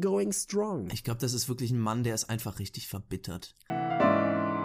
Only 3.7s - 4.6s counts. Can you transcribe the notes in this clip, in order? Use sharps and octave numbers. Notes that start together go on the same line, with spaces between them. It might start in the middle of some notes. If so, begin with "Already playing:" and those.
Already playing: D2 C3 E3 E5 F#5
F5
G#2 E3 G#3 C#4 D5 E5